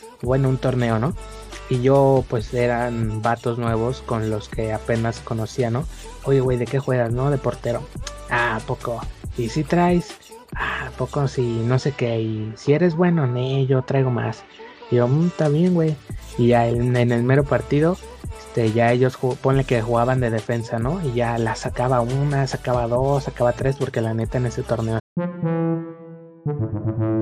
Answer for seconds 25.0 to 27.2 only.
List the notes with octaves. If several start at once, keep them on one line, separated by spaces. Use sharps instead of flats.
F3
E3
D3
A2
G#2
A2
A2